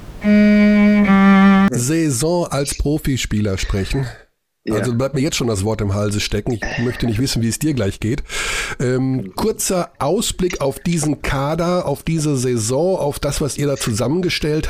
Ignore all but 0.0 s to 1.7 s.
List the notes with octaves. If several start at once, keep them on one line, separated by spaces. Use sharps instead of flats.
G#3
G3